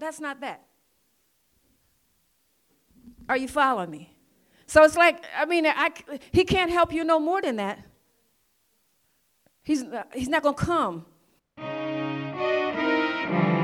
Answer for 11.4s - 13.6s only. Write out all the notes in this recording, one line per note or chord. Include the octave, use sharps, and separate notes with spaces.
C#3 D#4
D4 F#4 D#5
C4 D#4 E4 A#4
D3 E3 F3 G3